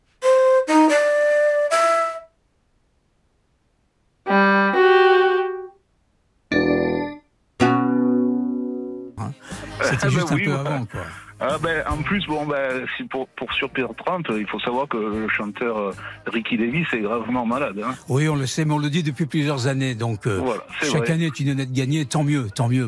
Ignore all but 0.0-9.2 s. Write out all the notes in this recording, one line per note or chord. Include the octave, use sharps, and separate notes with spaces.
C5
D#4
D5
E5
G3
F#4 G4
E1 D4
B2 C#4 F#4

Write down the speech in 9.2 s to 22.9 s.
hein. C'était Ah bah juste un peu ouais. avant, quoi. Ah ben, en plus, bon, ben, si pour, pour sur Pierre Trump, il faut savoir que le chanteur euh, Ricky Davis est gravement malade. Hein. Oui, on le sait, mais on le dit depuis plusieurs années. Donc, euh, Voilà, chaque vrai. année est une honnête gagnée, tant mieux, tant mieux.